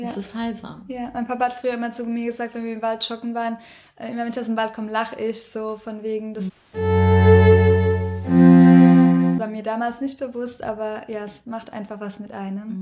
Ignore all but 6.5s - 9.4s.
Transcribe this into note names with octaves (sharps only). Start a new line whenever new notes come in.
F#2 A4
F3 C4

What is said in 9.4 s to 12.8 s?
war mir damals nicht bewusst, aber ja, es macht einfach was mit einem.